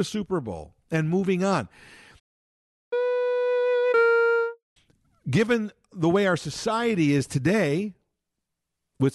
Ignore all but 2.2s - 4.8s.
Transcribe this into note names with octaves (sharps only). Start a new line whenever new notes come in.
B4
A#4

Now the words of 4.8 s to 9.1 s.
Given the way our society is today with